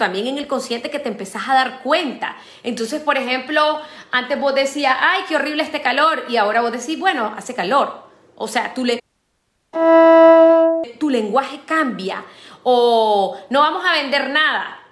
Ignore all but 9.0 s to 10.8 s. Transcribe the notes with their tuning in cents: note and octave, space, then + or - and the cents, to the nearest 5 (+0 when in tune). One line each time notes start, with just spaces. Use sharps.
E4 -10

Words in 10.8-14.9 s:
tu lenguaje cambia. O no vamos a vender nada.